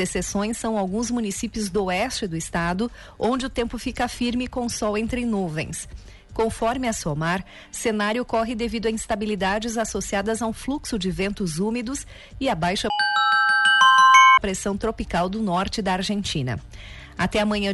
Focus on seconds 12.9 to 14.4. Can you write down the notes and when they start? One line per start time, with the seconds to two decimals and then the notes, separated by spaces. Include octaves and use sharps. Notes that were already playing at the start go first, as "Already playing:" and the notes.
Already playing: G#5 F#7
12.99 G6
13.16 E6
13.32 G6
13.49 G6
13.65 G6 F#7
13.81 C6
13.98 C6
14.14 C6 C#7